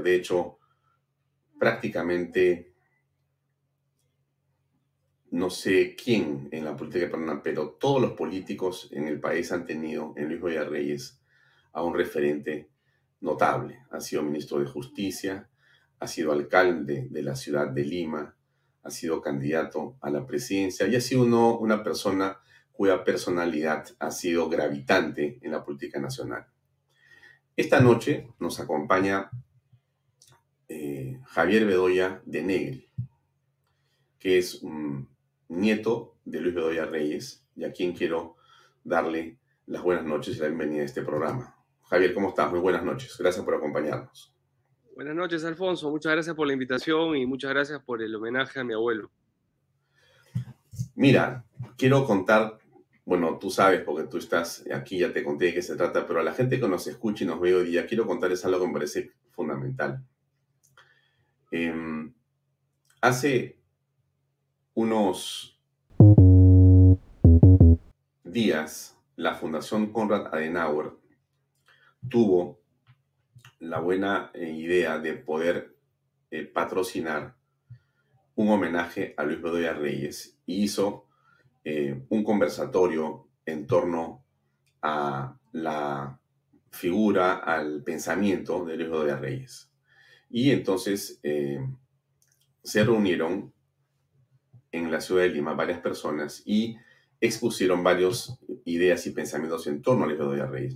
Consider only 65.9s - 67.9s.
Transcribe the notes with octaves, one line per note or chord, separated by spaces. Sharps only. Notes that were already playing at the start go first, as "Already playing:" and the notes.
G#2
F#2
E2
F#2
E2